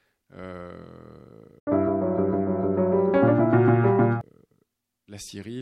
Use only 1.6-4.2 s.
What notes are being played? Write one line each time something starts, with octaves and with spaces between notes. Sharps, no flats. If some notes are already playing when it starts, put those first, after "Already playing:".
D4
G2 E4
G2
F#3
G2
G2
F#3
G2
F#3
G3
G3
C#4
A#2
D4
A#2 E4
A#2 F#4
A#2
G3
A#2